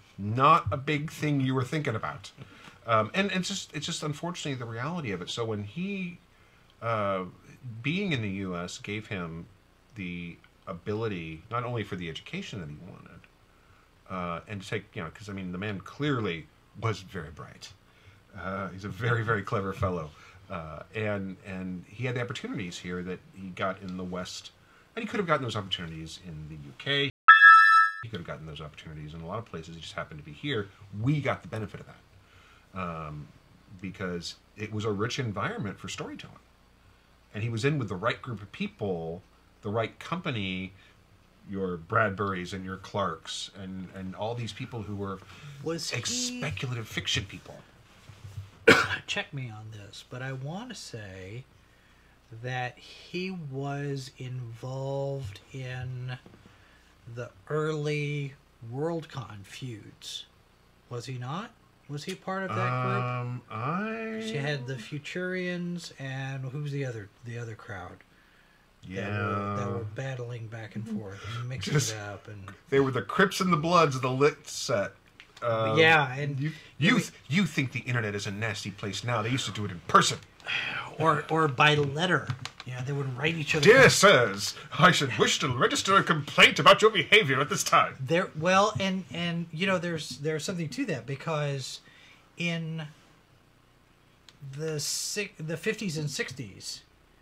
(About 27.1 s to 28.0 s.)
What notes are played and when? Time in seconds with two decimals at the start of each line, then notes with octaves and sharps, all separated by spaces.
27.28 E6 G#6 A6